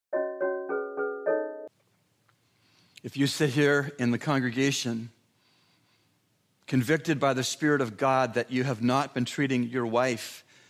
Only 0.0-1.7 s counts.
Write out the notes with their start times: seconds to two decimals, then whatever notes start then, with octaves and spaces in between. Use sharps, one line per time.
0.13 C#4 F#4 C#5 D#5
0.41 C#4 F#4 C#5
0.69 C#4 G#4 B4
0.97 C#4 G#4 B4
1.26 D#4 A4 C#5 D#5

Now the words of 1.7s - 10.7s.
if you sit here in the congregation convicted by the Spirit of God that you have not been treating your wife